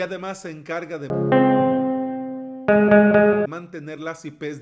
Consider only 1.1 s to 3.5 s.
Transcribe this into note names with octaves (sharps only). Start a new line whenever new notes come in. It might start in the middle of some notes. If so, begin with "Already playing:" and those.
Already playing: C#3 F3 G#3
C4
G#3
G#3
G#3